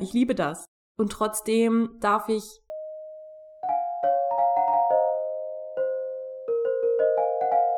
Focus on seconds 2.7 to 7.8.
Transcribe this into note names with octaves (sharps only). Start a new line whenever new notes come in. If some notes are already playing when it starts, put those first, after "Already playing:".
Already playing: D#5
F#5
F5 G#5
C#5 F5
A#5
F5 G#5
F#5 A#5
A#5
F5 G#5
C5 D#5
C5
A#4
C5
A#4
C5 D#5
F5 G#5
F#5
F5 G#5